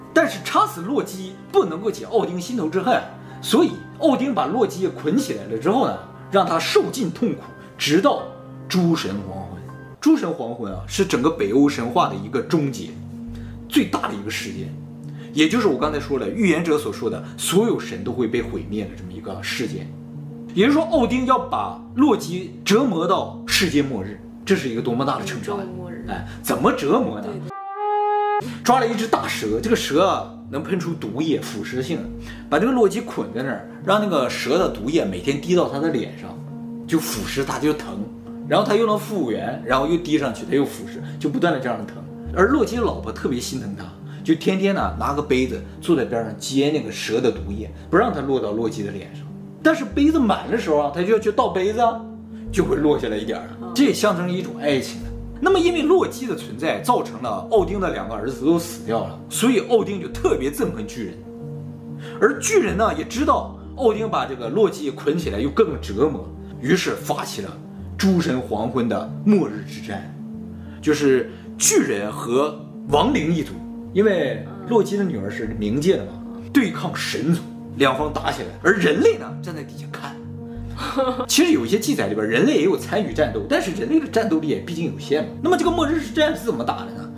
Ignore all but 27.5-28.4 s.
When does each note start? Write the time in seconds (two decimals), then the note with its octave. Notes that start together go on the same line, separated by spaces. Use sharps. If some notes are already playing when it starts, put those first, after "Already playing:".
Already playing: G4
27.76 G#4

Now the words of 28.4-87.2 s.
抓了一只大蛇，这个蛇啊能喷出毒液，腐蚀性的，把这个洛基捆在那儿，让那个蛇的毒液每天滴到他的脸上，就腐蚀他，就疼。然后他又能复原，然后又滴上去，他又腐蚀，就不断的这样的疼。而洛基的老婆特别心疼他，就天天呢拿个杯子坐在边上接那个蛇的毒液，不让它落到洛基的脸上。但是杯子满的时候啊，他就要去倒杯子，就会落下来一点儿，这也象征着一种爱情。那么，因为洛基的存在，造成了奥丁的两个儿子都死掉了，所以奥丁就特别憎恨巨人。而巨人呢，也知道奥丁把这个洛基捆起来又各种折磨，于是发起了诸神黄昏的末日之战，就是巨人和亡灵一族，因为洛基的女儿是冥界的嘛，对抗神族，两方打起来，而人类呢，站在底下看。其实有一些记载里边，人类也有参与战斗，但是人类的战斗力也毕竟有限嘛。那么这个末日之战是怎么打的呢？